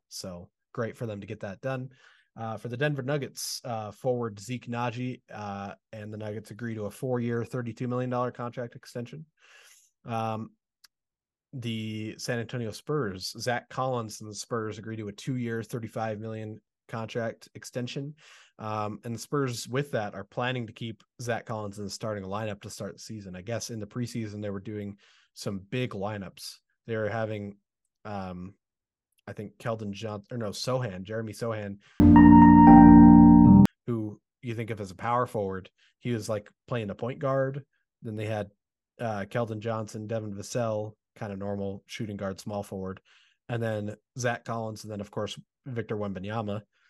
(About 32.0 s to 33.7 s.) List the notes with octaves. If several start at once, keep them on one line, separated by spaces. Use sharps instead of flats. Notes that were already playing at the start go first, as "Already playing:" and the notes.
Already playing: G1 F2 F3 A#3 D4
A#5
A#5
G1 F2 F3 A#3 D4 G5
C3 G3